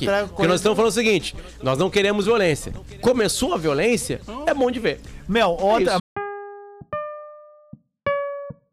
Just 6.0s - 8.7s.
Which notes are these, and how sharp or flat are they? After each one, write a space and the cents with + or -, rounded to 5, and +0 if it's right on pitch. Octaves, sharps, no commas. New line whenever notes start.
G#4 -40
D5 +35
C#5 +40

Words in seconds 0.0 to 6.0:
Outra Porque nós estamos falando o seguinte: nós não queremos violência. Começou a violência, é bom de ver. Meu, outra, Isso.